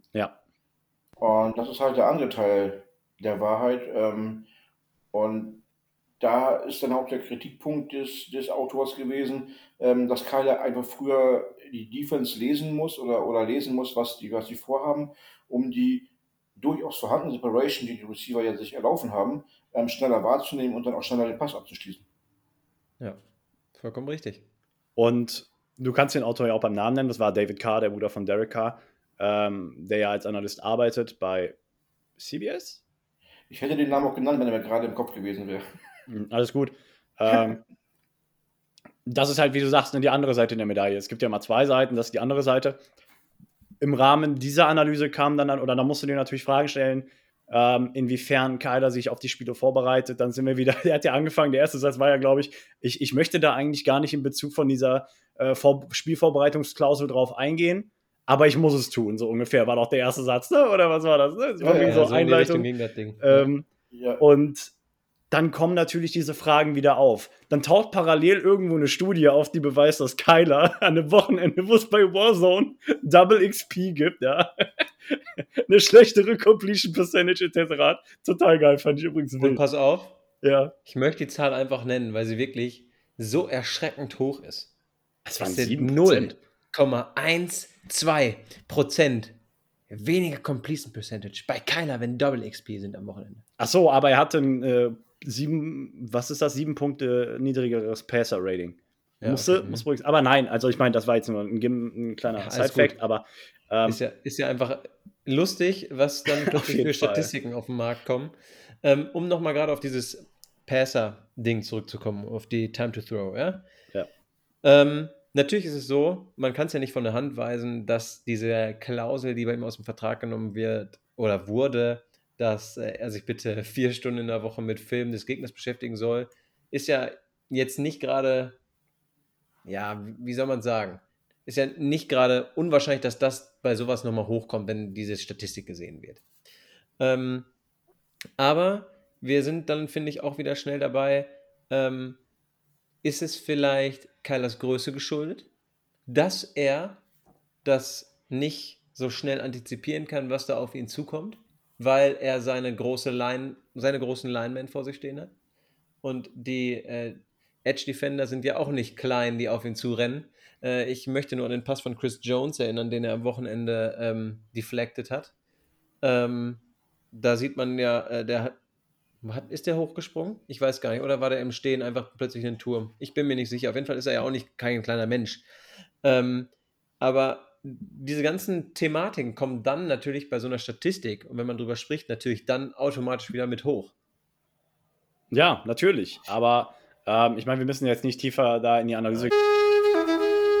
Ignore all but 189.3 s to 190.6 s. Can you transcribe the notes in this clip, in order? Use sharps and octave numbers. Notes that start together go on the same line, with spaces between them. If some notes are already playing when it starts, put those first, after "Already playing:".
Already playing: G#4
G#4
E4
E4
G#4